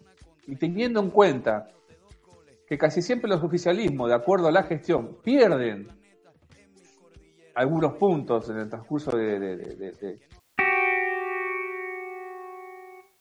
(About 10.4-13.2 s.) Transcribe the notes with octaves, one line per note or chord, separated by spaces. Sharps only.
F#4 G4